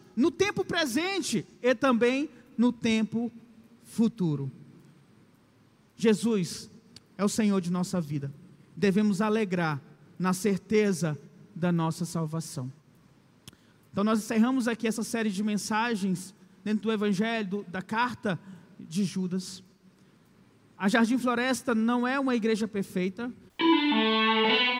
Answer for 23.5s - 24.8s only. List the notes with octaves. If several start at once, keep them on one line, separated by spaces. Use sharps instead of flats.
E4
D4
A3
A3
B3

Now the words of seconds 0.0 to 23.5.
no tempo presente e também no tempo futuro. Jesus é o Senhor de nossa vida. Devemos alegrar na certeza da nossa salvação. Então, nós encerramos aqui essa série de mensagens dentro do Evangelho, do, da carta de Judas. A Jardim Floresta não é uma igreja perfeita,